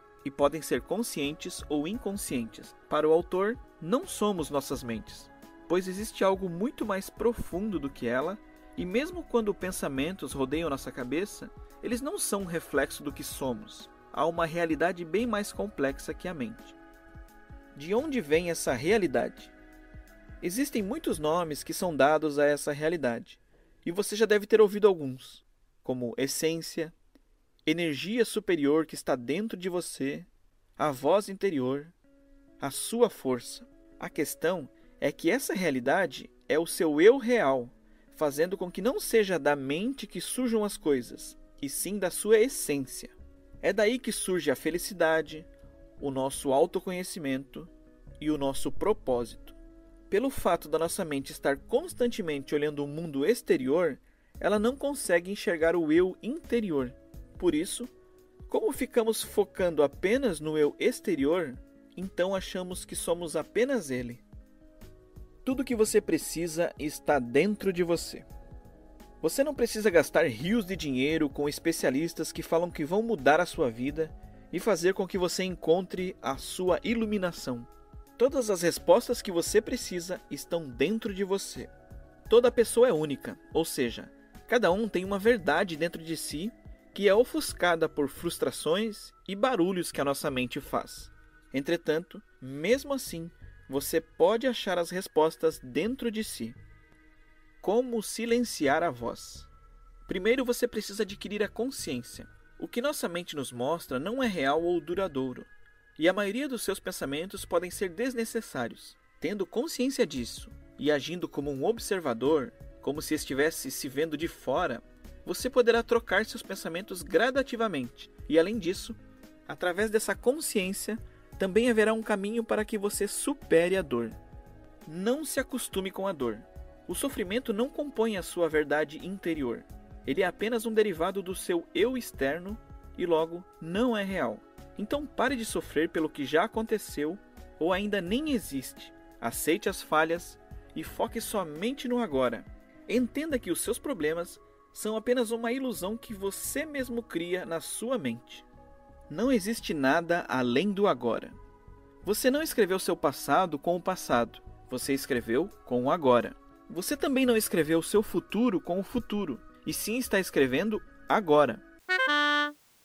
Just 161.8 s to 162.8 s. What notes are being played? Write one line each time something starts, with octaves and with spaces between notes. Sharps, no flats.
F#4
C5
D4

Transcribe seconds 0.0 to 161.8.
e podem ser conscientes ou inconscientes. Para o autor, não somos nossas mentes, pois existe algo muito mais profundo do que ela, e mesmo quando pensamentos rodeiam nossa cabeça, eles não são um reflexo do que somos. Há uma realidade bem mais complexa que a mente. De onde vem essa realidade? Existem muitos nomes que são dados a essa realidade, e você já deve ter ouvido alguns, como essência, energia superior que está dentro de você, a voz interior, a sua força. A questão é que essa realidade é o seu eu real, fazendo com que não seja da mente que surjam as coisas, e sim da sua essência. É daí que surge a felicidade, o nosso autoconhecimento e o nosso propósito. Pelo fato da nossa mente estar constantemente olhando o mundo exterior, ela não consegue enxergar o eu interior por isso, como ficamos focando apenas no eu exterior, então achamos que somos apenas ele. Tudo que você precisa está dentro de você. Você não precisa gastar rios de dinheiro com especialistas que falam que vão mudar a sua vida e fazer com que você encontre a sua iluminação. Todas as respostas que você precisa estão dentro de você. Toda pessoa é única, ou seja, cada um tem uma verdade dentro de si que é ofuscada por frustrações e barulhos que a nossa mente faz. Entretanto, mesmo assim, você pode achar as respostas dentro de si. como silenciar a voz. Primeiro você precisa adquirir a consciência. O que nossa mente nos mostra não é real ou duradouro, e a maioria dos seus pensamentos podem ser desnecessários. Tendo consciência disso e agindo como um observador, como se estivesse se vendo de fora, você poderá trocar seus pensamentos gradativamente. E além disso, através dessa consciência, também haverá um caminho para que você supere a dor. Não se acostume com a dor. O sofrimento não compõe a sua verdade interior. Ele é apenas um derivado do seu eu externo e logo não é real. Então pare de sofrer pelo que já aconteceu ou ainda nem existe. Aceite as falhas e foque somente no agora. Entenda que os seus problemas são apenas uma ilusão que você mesmo cria na sua mente. Não existe nada além do agora. Você não escreveu seu passado com o passado, você escreveu com o agora. Você também não escreveu seu futuro com o futuro, e sim está escrevendo agora.